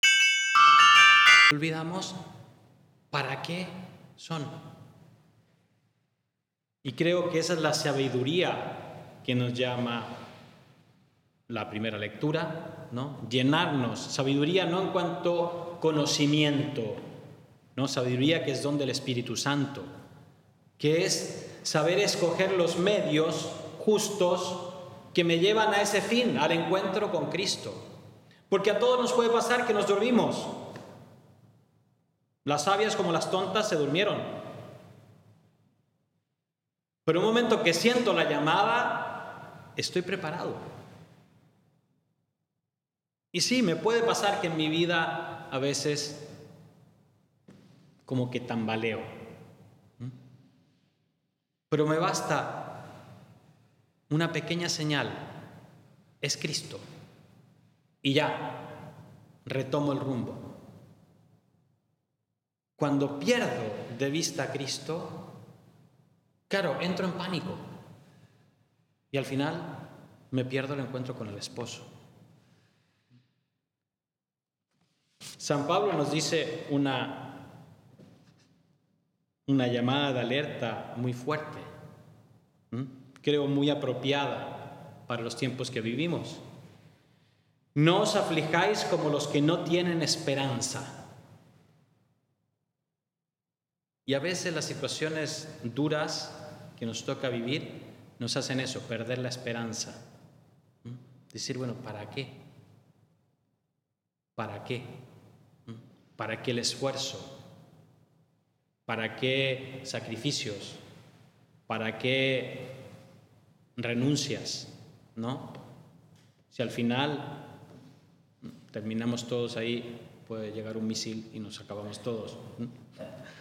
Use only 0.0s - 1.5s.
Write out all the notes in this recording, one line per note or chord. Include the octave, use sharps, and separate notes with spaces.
G6 C#7 E7 F#7
C#7 E7
D6 E6 F6
F6 A6 F7
G6 A6 D7 F7
D#6 F#6 B6 C7 D7 F7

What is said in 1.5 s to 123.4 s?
olvidamos para qué son. Y creo que esa es la sabiduría que nos llama la primera lectura, ¿no? Llenarnos, sabiduría no en cuanto conocimiento, ¿no? Sabiduría que es don del Espíritu Santo, que es saber escoger los medios justos que me llevan a ese fin, al encuentro con Cristo. Porque a todos nos puede pasar que nos dormimos, las sabias como las tontas se durmieron. Pero un momento que siento la llamada, estoy preparado. Y sí, me puede pasar que en mi vida a veces como que tambaleo. Pero me basta una pequeña señal, es Cristo. Y ya, retomo el rumbo. Cuando pierdo de vista a Cristo, claro, entro en pánico. Y al final me pierdo el encuentro con el esposo. San Pablo nos dice una, una llamada de alerta muy fuerte, creo muy apropiada para los tiempos que vivimos. No os aflijáis como los que no tienen esperanza. Y a veces las situaciones duras que nos toca vivir nos hacen eso, perder la esperanza. Decir, bueno, ¿para qué? ¿Para qué? ¿Para qué el esfuerzo? ¿Para qué sacrificios? ¿Para qué renuncias? ¿No? Si al final terminamos todos ahí, puede llegar un misil y nos acabamos todos.